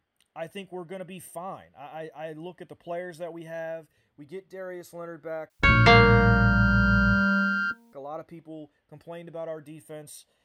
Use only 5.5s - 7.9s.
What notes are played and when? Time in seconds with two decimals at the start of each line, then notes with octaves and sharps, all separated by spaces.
5.63 A#1 A2 C#5 F6 G6
5.86 G3 A#3 F5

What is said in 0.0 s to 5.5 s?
I think we're going to be fine. I, I look at the players that we have. We get Darius Leonard back.